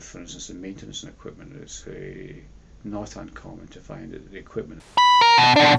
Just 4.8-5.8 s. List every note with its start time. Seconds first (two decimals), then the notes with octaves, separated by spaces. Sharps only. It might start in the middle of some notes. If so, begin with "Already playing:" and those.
4.98 B5
5.21 A#4
5.38 B2
5.56 B2 D4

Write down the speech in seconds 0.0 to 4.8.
for instance, the maintenance and equipment. It's uh, not uncommon to find that the equipment